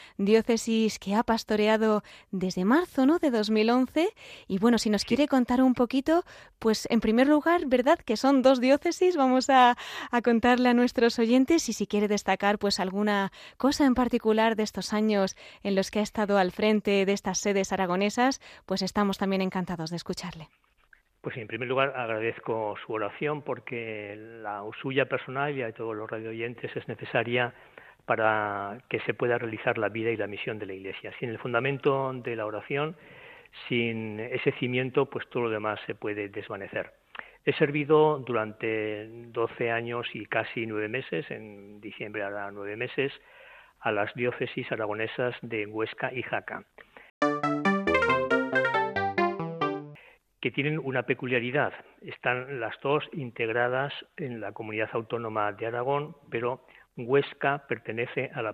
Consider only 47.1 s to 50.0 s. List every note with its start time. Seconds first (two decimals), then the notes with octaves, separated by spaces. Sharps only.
47.22 D3 D5
47.43 D3 E5
47.65 G3 D5
47.87 E2 D5
47.94 C5
48.02 A#4
48.08 C3 C5
48.30 C3 A#4
48.52 C3 C5
48.65 A#4
48.74 G3 A4
48.96 G2 G4
49.18 G3 F4
49.39 E3
49.61 D3 G4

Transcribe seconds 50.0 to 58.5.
que tienen una peculiaridad. Están las dos integradas en la comunidad autónoma de Aragón, pero Huesca pertenece a la